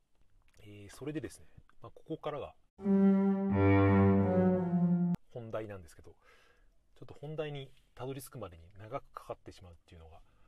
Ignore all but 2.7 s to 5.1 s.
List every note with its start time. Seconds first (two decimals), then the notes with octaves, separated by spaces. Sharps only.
2.81 G3
3.52 G2
3.88 G3
4.23 F#3
4.59 F3